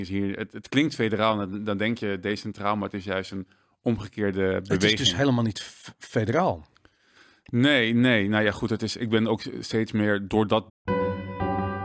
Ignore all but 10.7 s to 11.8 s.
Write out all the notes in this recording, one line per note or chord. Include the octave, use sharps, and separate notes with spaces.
G2 F#3 C#4 B4
G2 F#3 C#4 G4
G4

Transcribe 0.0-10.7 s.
is hier, het, het klinkt federaal, en dan- dan denk je decentraal, maar het is juist een omgekeerde beweging. Het is dus helemaal niet federaal. Nee, nee. Nou ja, goed. Het is, ik ben ook steeds meer, doordat